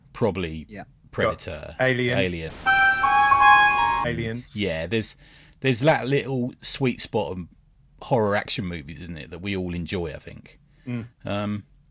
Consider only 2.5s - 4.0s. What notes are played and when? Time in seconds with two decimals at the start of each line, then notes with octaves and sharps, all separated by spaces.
2.66 G5 E6
3.03 G#5 C#6
3.31 C#6
3.40 G#5 C6
3.78 A#5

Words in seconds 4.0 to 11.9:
Aliens. Yeah, there's there's that little sweet spot of horror action movies, isn't it, that we all enjoy? I think. Um,